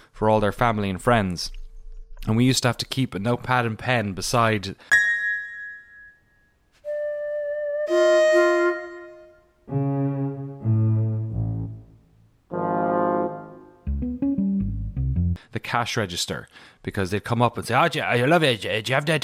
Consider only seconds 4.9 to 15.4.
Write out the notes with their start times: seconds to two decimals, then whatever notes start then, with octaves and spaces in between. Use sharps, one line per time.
4.92 G#6 A#6
6.85 D5
7.89 F4 D#5
8.33 F4
9.70 C#3
10.62 A2
11.32 A1
12.52 G#1 F3
13.87 C#2
14.02 B3
14.22 C#4
14.38 G3
14.60 G#1
14.96 C2
15.16 F2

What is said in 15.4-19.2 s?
the cash register because they'd come up and say, "Oh, you- I love it. Do you have that?